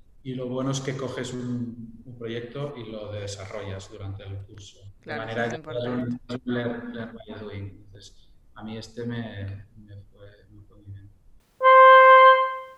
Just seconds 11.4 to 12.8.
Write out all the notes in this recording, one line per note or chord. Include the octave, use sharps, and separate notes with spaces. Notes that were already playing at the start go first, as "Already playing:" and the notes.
C5